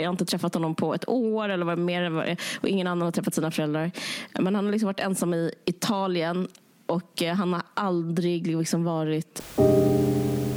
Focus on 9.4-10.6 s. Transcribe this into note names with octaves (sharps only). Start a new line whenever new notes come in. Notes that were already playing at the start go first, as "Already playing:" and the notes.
F1 G2 G#3 G4 D#5